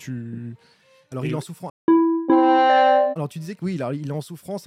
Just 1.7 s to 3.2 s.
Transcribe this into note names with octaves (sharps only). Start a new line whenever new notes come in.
E4
C4 E4
D5